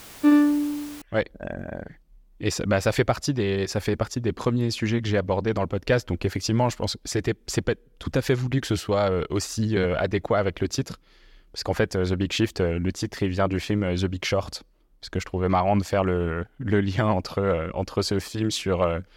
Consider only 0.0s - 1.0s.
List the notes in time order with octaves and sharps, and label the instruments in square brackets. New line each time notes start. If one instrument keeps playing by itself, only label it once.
[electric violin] D4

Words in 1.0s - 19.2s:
Ouais. Euh, et ça, bah, ça, fait partie des, ça fait partie des premiers sujets que j'ai abordés dans le podcast. Donc effectivement, je pense que c'était, c'est pas tout à fait voulu que ce soit euh, aussi euh, adéquat avec le titre. Parce qu'en fait, euh, The Big Shift, le titre, il vient du film The Big Short. Parce que je trouvais marrant de faire le, le lien entre, entre ce film sur